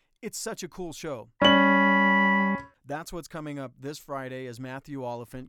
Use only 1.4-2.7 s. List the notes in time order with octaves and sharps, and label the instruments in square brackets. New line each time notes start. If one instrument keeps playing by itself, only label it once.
[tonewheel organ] G3 [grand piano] C#4 F#7 [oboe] B5